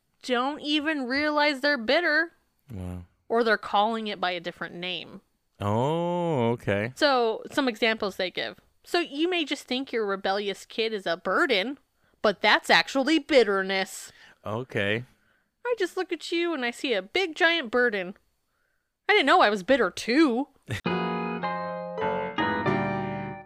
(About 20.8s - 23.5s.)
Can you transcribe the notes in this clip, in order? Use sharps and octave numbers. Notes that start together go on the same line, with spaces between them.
F#2 F3 A#3 F#4 G#4 B4
C5 D#5 G#5 C6
F#1 A4 A5 B5
G#1 F2 A2 D#4 G#4 B4 A#5 A#6
D2 A#2 D3 G3 F#4 D5 G5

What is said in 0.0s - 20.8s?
don't even realize they're bitter Wow. or they're calling it by a different name. Oh, okay. So, some examples they give. So, you may just think your rebellious kid is a burden, but that's actually bitterness. Okay. I just look at you and I see a big giant burden. I didn't know I was bitter too,